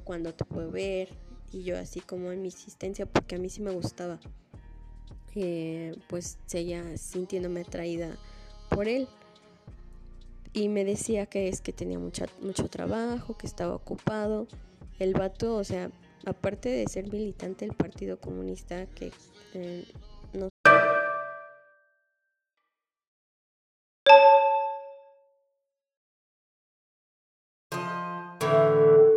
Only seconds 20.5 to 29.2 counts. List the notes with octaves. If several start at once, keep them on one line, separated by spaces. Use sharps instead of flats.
D5 E5 G6
C#5 A5
F3 D#5
A2 D3 E3